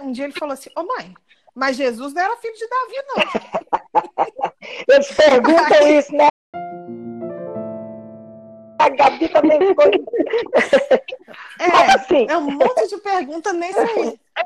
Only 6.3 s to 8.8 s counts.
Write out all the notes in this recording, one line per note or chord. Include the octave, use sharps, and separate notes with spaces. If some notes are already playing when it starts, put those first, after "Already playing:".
F3 F5
F3
A#2
A#2
F3 E5
D5
F3 C5
A4
A2 E5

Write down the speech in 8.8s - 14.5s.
A Gabi também ficou. É, assim? é um monte de pergunta nesse aí.